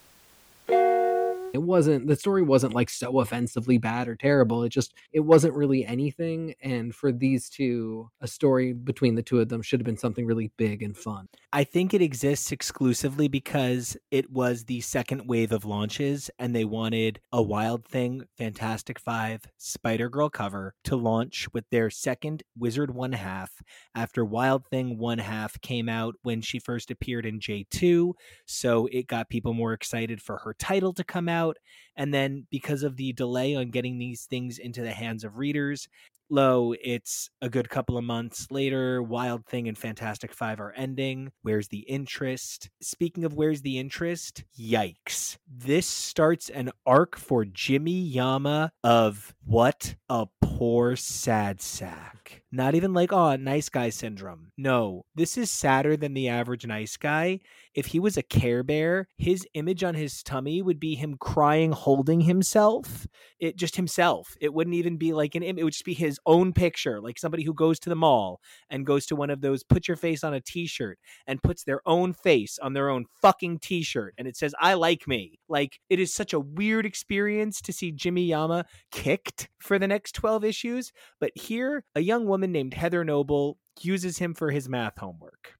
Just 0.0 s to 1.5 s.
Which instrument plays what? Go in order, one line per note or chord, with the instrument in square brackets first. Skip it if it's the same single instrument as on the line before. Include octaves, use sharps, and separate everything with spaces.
[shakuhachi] F#4 [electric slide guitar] A#4 F5